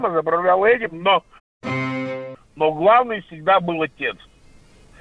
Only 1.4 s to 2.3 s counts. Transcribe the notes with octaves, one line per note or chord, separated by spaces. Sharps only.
C3 C4